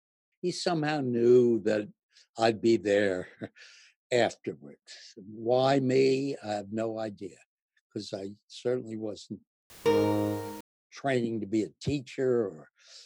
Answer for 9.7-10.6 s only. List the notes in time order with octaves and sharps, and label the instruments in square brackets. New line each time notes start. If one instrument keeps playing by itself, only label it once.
[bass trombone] G#2 [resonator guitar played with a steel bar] A#4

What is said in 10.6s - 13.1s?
training to be a teacher or